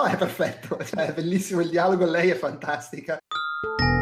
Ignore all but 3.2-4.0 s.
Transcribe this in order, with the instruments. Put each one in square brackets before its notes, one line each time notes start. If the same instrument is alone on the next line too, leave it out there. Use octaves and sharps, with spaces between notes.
[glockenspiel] D#6 F6
[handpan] A4
[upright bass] E1 [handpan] B3 [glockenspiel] G#5 A#6